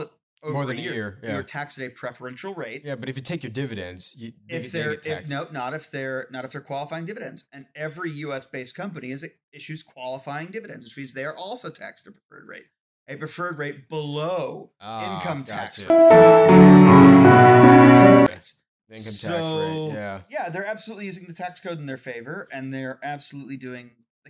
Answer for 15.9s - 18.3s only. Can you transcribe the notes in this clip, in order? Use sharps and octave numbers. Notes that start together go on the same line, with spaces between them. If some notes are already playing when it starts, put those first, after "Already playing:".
Already playing: E4
E3 A4
D3 F#3
A2 C#3
B2 F#4
C#4
G3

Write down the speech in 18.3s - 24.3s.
rates. The income tax So, rate. Yeah. Yeah, they're absolutely using the tax code in their favor, and they're absolutely doing they